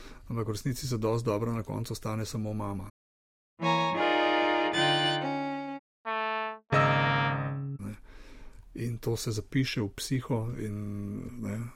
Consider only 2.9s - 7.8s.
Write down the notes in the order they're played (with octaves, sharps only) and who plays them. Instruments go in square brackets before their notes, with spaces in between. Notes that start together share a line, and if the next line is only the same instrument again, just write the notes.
[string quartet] E3 A#3 C#5 G#5 A#5
D#4 F4 G#4 A#4 D5
D3 D#4 F4 G5 F#6 A6
C#4
[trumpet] A3
[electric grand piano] G#1 D#5 E6 [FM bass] C#3 [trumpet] A#3